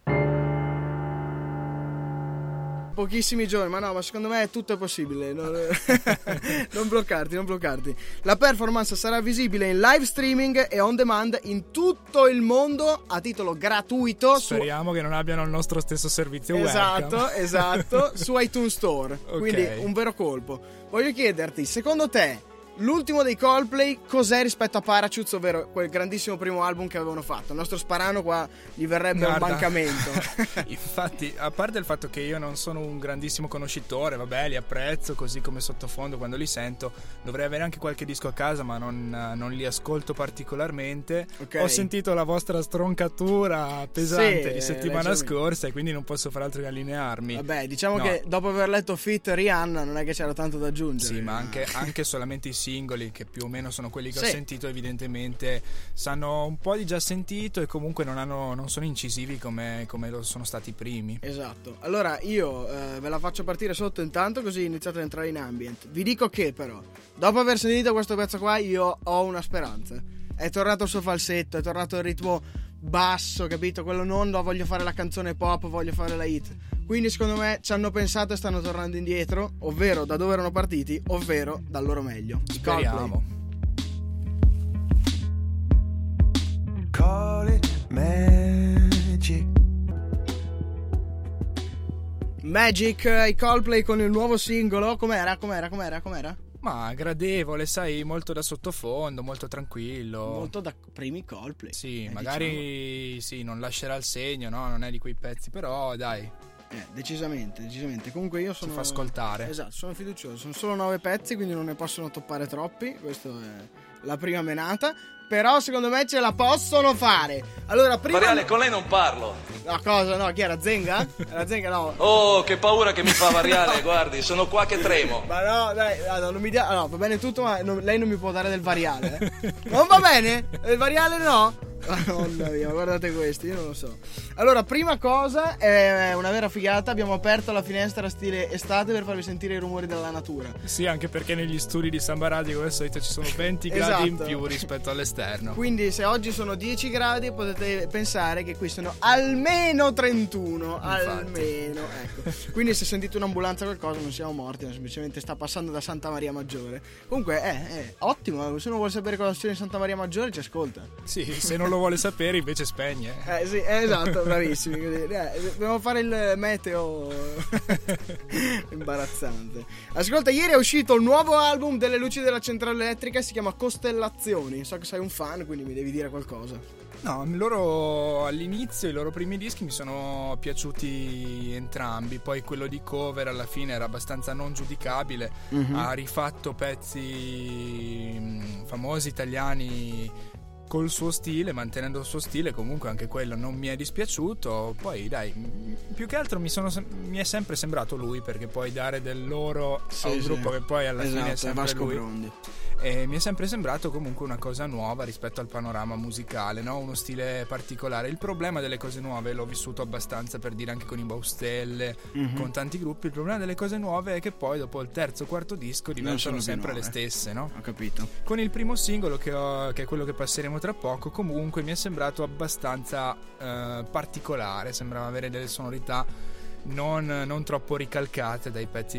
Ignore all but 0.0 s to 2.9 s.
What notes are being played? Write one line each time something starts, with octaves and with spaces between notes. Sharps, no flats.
G1 D2 D4 G#4 D5 C7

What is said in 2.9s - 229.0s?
pochissimi giorni, ma no, ma secondo me tutto è possibile, non, non bloccarti, non bloccarti. La performance sarà visibile in live streaming e on demand in tutto il mondo a titolo gratuito. Speriamo su... che non abbiano il nostro stesso servizio esatto, webcam. Esatto, su iTunes Store. Okay. Quindi un vero colpo. Voglio chiederti, secondo te l'ultimo dei Coldplay cos'è rispetto a Parachutes, ovvero quel grandissimo primo album che avevano fatto. Il nostro sparano qua gli verrebbe Guarda. un mancamento. Infatti, a parte il fatto che io non sono un grandissimo conoscitore, vabbè, li apprezzo così come sottofondo quando li sento. Dovrei avere anche qualche disco a casa, ma non, non li ascolto particolarmente. Ok. Ho sentito la vostra stroncatura pesante Sì, di settimana leggermente. scorsa e quindi non posso fare altro che allinearmi. Vabbè, diciamo No. che dopo aver letto Fit Rihanna non è che c'era tanto da aggiungere. Sì, ma anche, anche solamente i singoli, che più o meno sono quelli che ho Sì. sentito, evidentemente sanno un po' di già sentito e comunque non, hanno- non sono incisivi come, come lo sono stati i primi. Esatto. Allora io eh, ve la faccio partire sotto intanto così iniziate ad entrare in ambient. Vi dico che però, dopo aver sentito questo pezzo qua, io ho una speranza. È tornato il suo falsetto, è tornato il ritmo basso, capito? Quello non lo voglio fare la canzone pop, voglio fare la hit. Quindi secondo me ci hanno pensato e stanno tornando indietro, ovvero da dove erano partiti, ovvero dal loro meglio. Speriamo. Magic. Magic, eh, i Coldplay con il nuovo singolo, com'era? Com'era? Com'era? Com'era? Ma gradevole, sai, molto da sottofondo, molto tranquillo. Molto da primi Coldplay. Sì, eh, magari sì, non lascerà il segno, no? Non è di quei pezzi, però dai, diciamo. Eh, decisamente, decisamente. Comunque io sono. fa ascoltare. Esatto, sono fiducioso. Sono solo nove pezzi, quindi non ne possono toppare troppi. Questa è la prima menata. Però secondo me ce la possono fare. Allora, prima. Variale, con lei non parlo. No, cosa? No, chi era? Zenga? Era Zenga? No. Oh, che paura che mi fa Variale, guardi, sono qua che tremo. Ma no, dai, no, non mi dia- no, va bene tutto, ma non- lei non mi può dare del variale. eh. Non va bene? Il variale no? Madonna mia, guardate questi, io non lo so. Allora, prima cosa, è una vera figata. Abbiamo aperto la finestra stile estate per farvi sentire i rumori della natura. Sì, anche perché negli studi di Samba Radio come al solito ci sono 20 gradi in Esatto. più rispetto all'esterno. Quindi, se oggi sono 10 gradi, potete pensare che qui sono almeno 31. Almeno, ecco. Quindi, se sentite un'ambulanza o qualcosa, non siamo morti, ma semplicemente sta passando da Santa Maria Maggiore. Comunque, è, è ottimo. Se uno vuole sapere cosa succede in Santa Maria Maggiore, ci ascolta. Sì, se non lo vuole sapere invece spegne. Eh sì, eh, esatto, bravissimi. Eh, dobbiamo fare il meteo imbarazzante. Ascolta, ieri è uscito il nuovo album delle luci della centrale elettrica, si chiama Costellazioni. So che sei un fan, quindi mi devi dire qualcosa. No, loro all'inizio i loro primi dischi mi sono piaciuti entrambi, poi quello di cover alla fine era abbastanza non giudicabile, ha rifatto pezzi mm, famosi italiani col suo stile, mantenendo il suo stile, comunque anche quello non mi è dispiaciuto. Poi dai, più che altro mi, sono mi è sempre sembrato lui perché poi dare del loro a un sì. gruppo che poi alla fine è Esatto, sempre Vasco lui. Brondi. E mi è sempre sembrato comunque una cosa nuova rispetto al panorama musicale, no? uno stile particolare. Il problema delle cose nuove l'ho vissuto abbastanza per dire anche con i Baustelle, Mhm. con tanti gruppi. Il problema delle cose nuove è che poi dopo il terzo quarto disco diventano sempre le nuove. stesse, no? Ho capito. Con il primo singolo, che, ho- che è quello che passeremo tra poco, comunque mi è sembrato abbastanza eh, particolare. Sembrava avere delle sonorità non, non troppo ricalcate dai pezzi